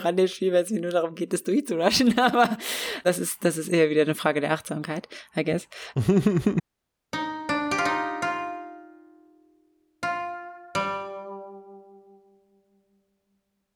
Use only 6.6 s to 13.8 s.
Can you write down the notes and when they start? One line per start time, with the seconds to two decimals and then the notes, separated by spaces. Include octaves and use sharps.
7.13 D#4
7.49 D4
7.71 G4
7.78 F4
7.85 D#4
8.22 F4
10.03 F4
10.75 G3